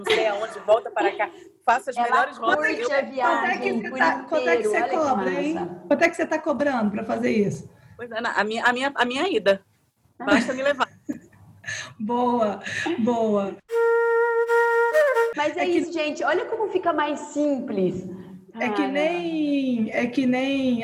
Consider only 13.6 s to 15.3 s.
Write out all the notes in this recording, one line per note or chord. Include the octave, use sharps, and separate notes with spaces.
A#4
A#4
D#5
D5
C5
A#4